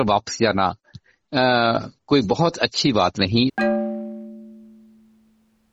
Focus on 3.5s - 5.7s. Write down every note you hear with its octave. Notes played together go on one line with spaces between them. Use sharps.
A3 F4 D5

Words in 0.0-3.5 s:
वापस जाना आ, कोई बहुत अच्छी बात नहीं